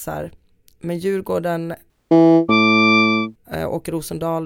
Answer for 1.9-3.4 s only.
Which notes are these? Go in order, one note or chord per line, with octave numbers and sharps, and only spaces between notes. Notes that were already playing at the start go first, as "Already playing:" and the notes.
E3
A2 D6